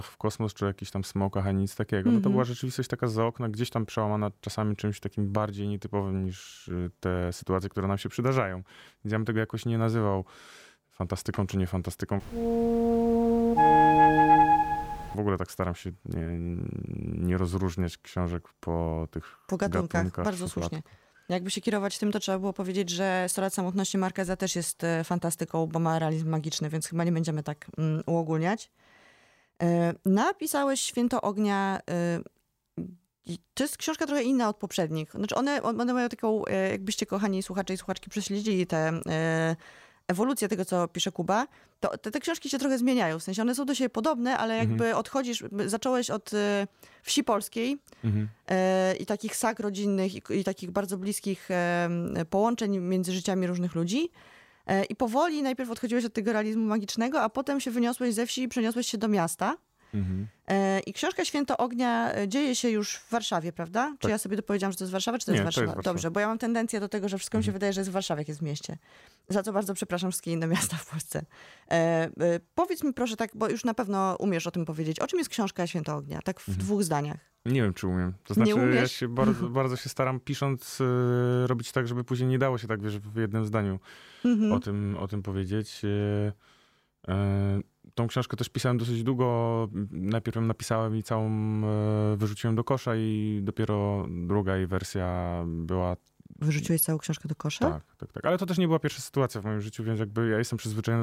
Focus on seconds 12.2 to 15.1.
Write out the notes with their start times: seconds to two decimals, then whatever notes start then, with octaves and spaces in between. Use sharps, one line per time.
12.31 A#3
13.56 D#3 G#5